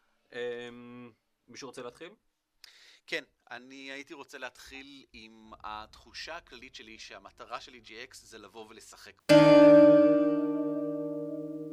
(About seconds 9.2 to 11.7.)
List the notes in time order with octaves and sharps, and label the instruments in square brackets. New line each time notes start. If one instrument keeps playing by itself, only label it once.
[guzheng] D#3 D4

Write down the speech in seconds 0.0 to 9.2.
אה, מישהו רוצה להתחיל? כן, אני הייתי רוצה להתחיל עם התחושה הכללית שלי שהמטרה של EGX זה לבוא ולשחק